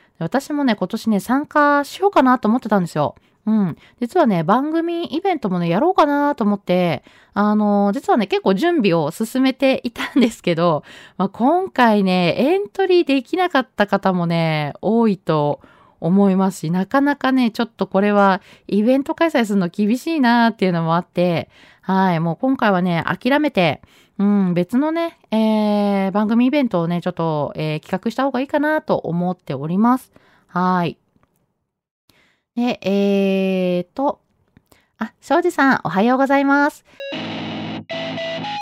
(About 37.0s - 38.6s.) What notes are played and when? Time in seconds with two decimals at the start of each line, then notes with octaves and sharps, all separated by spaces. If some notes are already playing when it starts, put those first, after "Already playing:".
Already playing: C#5
37.12 G#2 E3 A3 C4 D#4
37.91 A2 E3 C4 E5
38.18 E5
38.44 G#5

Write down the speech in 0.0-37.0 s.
私もね、今年ね、参加しようかなと思ってたんですよ。うん。実はね、番組イベントもね、やろうかなと思って、あのー、実はね、結構準備を進めていたんですけど、まあ、今回ね、エントリーできなかった方もね、多いと思いますし、なかなかね、ちょっとこれはイベント開催するの厳しいなっていうのもあって、はい、もう今回はね、諦めて、うん、別のね、えー、番組イベントをね、ちょっと、えー、企画した方がいいかなと思っております。はい。で、えーと、あ、庄司さん、おはようございます。